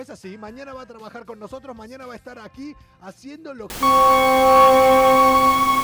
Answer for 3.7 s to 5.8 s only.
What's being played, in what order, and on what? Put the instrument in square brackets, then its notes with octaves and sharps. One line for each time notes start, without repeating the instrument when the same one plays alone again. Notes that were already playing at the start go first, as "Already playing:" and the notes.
[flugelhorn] C4 [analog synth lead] C#6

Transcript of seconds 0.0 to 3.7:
Es así, mañana va a trabajar con nosotros, mañana va a estar aquí haciendo lo